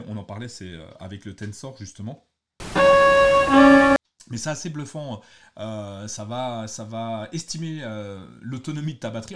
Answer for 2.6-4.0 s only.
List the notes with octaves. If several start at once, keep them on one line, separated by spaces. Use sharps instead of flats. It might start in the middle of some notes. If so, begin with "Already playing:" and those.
C#5
C#4 D5